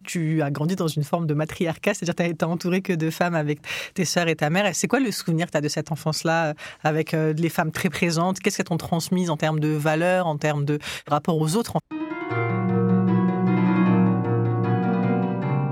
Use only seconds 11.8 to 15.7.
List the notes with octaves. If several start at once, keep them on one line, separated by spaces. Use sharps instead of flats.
D#4
E4
F4
F#4
A#2 F4 G4
F#3
A#2
F#3
B2 E4 F#4
F#3
B2 D#4 F4
D4 E4
F#3 D#4 F4
C#4 D#4
A#2 C4 D4
F#3
A#2
F#3
B2 B3 C#4
G3 A#3
B3
B2 A#3 C4
G3
C#3 C4 D4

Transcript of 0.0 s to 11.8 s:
Tu as grandi dans une forme de matriarcat, c'est-à-dire tu été entourée que de femmes avec tes sœurs et ta mère. Et c'est quoi le souvenir que tu as de cette enfance-là euh, avec euh, les femmes très présentes? Qu'est-ce qu'elles t'ont transmise en termes de valeurs, en termes de rapport aux autres en